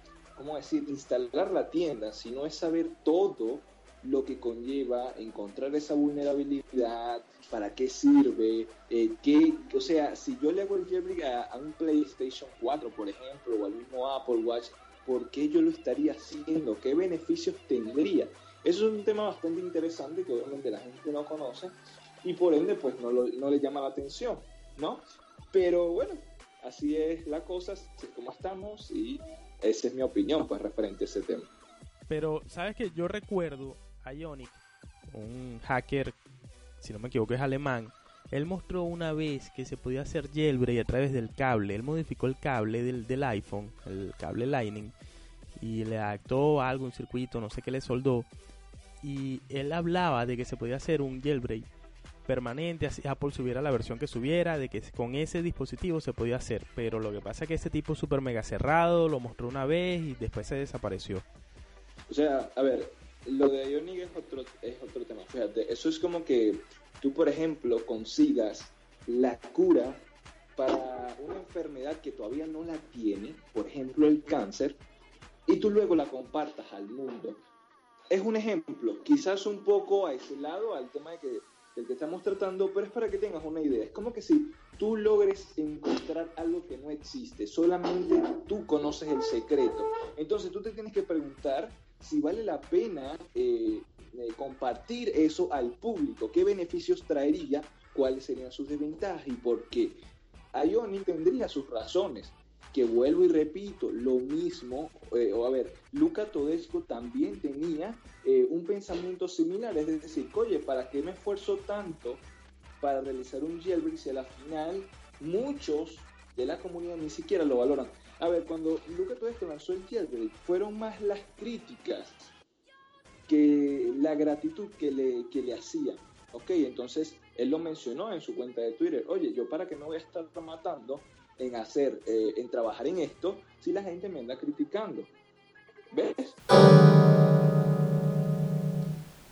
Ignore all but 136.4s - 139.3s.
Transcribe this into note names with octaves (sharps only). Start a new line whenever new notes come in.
D3 D#3 F#3 G#3 G4 B4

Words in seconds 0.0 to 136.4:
¿cómo decir?, instalar la tienda, sino es saber todo lo que conlleva encontrar esa vulnerabilidad, para qué sirve, eh, qué, o sea, si yo le hago el jailbreak a, un PlayStation 4, por ejemplo, o al mismo Apple Watch, ¿por qué yo lo estaría haciendo? ¿Qué beneficios tendría? Eso es un tema bastante interesante que obviamente la gente no conoce y por ende pues no, no le llama la atención, ¿no? Pero bueno, así es la cosa, así es como estamos y esa es mi opinión pues referente a ese tema. Pero, ¿sabes que Yo recuerdo Ionic, un hacker, si no me equivoco es alemán, él mostró una vez que se podía hacer jailbreak a través del cable. Él modificó el cable del, iPhone, el cable Lightning, y le adaptó algo, un circuito, no sé qué le soldó. Y él hablaba de que se podía hacer un jailbreak permanente, así Apple subiera la versión que subiera, de que con ese dispositivo se podía hacer. Pero lo que pasa es que este tipo es súper mega cerrado, lo mostró una vez y después se desapareció. O sea, a ver, lo de Ionic es otro, es otro tema. Fíjate, eso es como que tú, por ejemplo, consigas la cura para una enfermedad que todavía no la tiene, por ejemplo el cáncer, y tú luego la compartas al mundo. Es un ejemplo, quizás un poco aislado al tema de que, del que estamos tratando, pero es para que tengas una idea. Es como que si tú logres encontrar algo que no existe, solamente tú conoces el secreto. Entonces tú te tienes que preguntar si vale la pena eh, eh, compartir eso al público, qué beneficios traería, cuáles serían sus desventajas y por qué. Ionic tendría sus razones, que vuelvo y repito, lo mismo, eh, o a ver, Luca Todesco también tenía un pensamiento similar, es decir, oye, ¿para qué me esfuerzo tanto para realizar un jailbreak si a la final muchos de la comunidad ni siquiera lo valoran? A ver, cuando Luca Todesco lanzó el jailbreak, fueron más las críticas que la gratitud que le, que le hacían. Ok, entonces él lo mencionó en su cuenta de Twitter. Oye, yo para que no voy a estar matando en hacer, eh, en trabajar en esto, si la gente me anda criticando. ¿Ves?